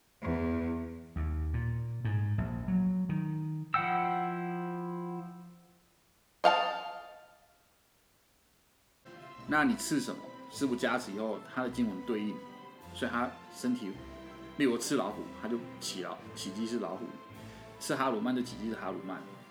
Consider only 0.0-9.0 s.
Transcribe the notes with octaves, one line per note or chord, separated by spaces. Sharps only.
E2
D#2
A#2
G#2
A#1
F#3
D#3
F3 E4 F#5 G5 E6
D#5 F5 F#5 A5